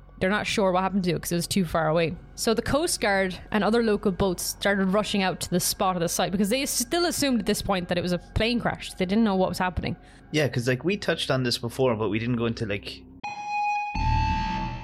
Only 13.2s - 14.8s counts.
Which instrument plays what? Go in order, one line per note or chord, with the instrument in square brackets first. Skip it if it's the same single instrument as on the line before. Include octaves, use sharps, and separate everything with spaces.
[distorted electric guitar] G#5
[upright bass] D#1 [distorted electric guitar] B1 A5
[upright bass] G#3 E4